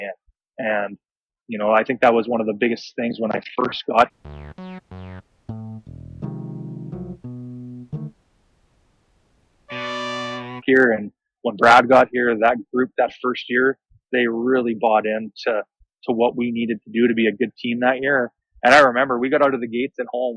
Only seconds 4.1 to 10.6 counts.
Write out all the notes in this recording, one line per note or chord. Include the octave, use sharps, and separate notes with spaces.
D2
F#3
F#2
A2
E1
C3 D#3 F3 G#3
C2 F3 F#3
B2
D3 D#3 G#3 A3
B2 D5